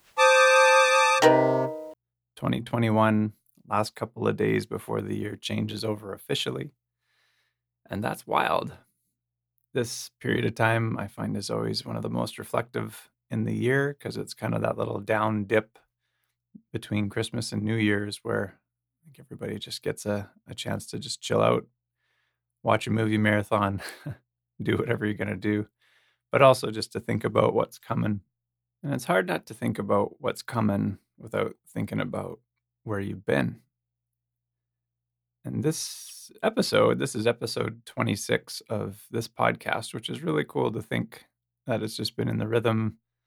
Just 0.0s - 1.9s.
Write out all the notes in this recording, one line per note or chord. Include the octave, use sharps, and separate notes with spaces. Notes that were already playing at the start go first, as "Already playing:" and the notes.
C5 A5 D6 D#6
C3 D#3 A#4 B4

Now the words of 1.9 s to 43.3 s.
2021, last couple of days before the year changes over officially. And that's wild this period of time I find is always one of the most reflective in the year because it's kind of that little down dip between Christmas and New Year's where I think everybody just gets a, a chance to just chill out, watch a movie marathon, do whatever you're going to do, but also just to think about what's coming. And it's hard not to think about what's coming without thinking about where you've been. And this episode, this is episode 26 of this podcast, which is really cool to think that it's just been in the rhythm,